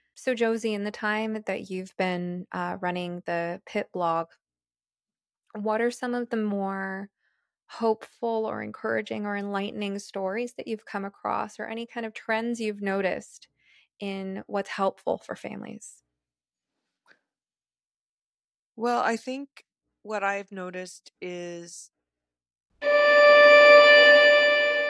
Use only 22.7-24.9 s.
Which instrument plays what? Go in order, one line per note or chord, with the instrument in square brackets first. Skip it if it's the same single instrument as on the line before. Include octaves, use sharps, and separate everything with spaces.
[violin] D5 D7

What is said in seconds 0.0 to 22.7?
So Josie, in the time that you've been uh, running the Pitt blog, what are some of the more hopeful or encouraging or enlightening stories that you've come across or any kind of trends you've noticed in what's helpful for families? Well, I think what I've noticed is,